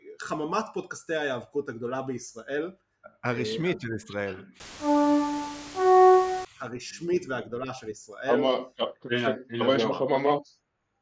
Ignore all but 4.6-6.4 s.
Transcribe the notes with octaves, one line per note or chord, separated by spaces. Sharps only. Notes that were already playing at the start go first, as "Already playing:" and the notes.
D4
F#4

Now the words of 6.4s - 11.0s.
הרשמית והגדולה של ישראל. כמה יש בחממה?